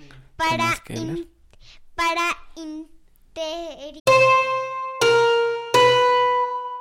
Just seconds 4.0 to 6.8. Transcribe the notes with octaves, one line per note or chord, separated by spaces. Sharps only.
C5
A#4
B4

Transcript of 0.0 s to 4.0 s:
para Tomás Keller. in- para